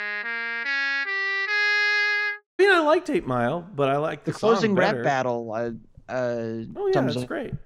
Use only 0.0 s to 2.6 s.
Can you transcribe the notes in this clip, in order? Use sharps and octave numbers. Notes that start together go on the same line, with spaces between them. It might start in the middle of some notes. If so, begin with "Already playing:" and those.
Already playing: G#3
A#3
C#4
G4
G#4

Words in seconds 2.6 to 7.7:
mean, I liked Eight Mile, but I like the, The closing song rap battle. Uh, uh, Oh yeah, that's great.